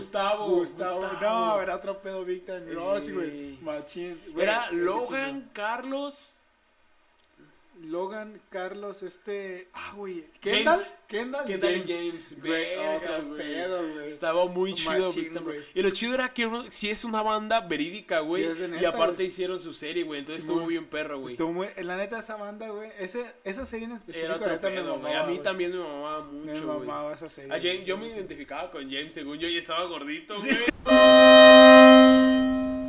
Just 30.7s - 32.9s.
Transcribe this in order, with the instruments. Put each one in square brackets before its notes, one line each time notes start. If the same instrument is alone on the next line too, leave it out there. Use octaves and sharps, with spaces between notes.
[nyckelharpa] C4 D#5